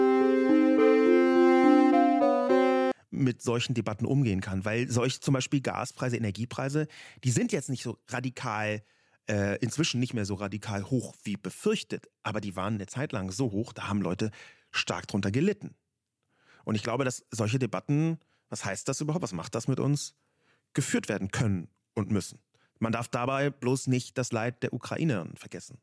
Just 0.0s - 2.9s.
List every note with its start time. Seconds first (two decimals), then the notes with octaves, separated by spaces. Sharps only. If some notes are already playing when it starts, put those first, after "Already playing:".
Already playing: C4 G4
0.21 G#4
0.49 D#4
0.78 C4 A4
1.06 F4
1.35 F4
1.64 D4
1.92 C4 F5
2.21 B3 C#5
2.49 C4 F#4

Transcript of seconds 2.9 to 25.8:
mit solchen Debatten umgehen kann, weil solch zum Beispiel Gaspreise, Energiepreise, die sind jetzt nicht so radikal, äh, inzwischen nicht mehr so radikal hoch wie befürchtet, aber die waren eine Zeit lang so hoch, da haben Leute stark drunter gelitten. Und ich glaube, dass solche Debatten, was heißt das überhaupt, was macht das mit uns, geführt werden können und müssen. Man darf dabei bloß nicht das Leid der Ukrainer vergessen.